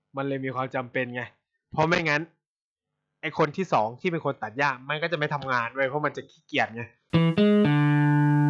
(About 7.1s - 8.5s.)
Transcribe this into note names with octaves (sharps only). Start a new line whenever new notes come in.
E3
G#3
D3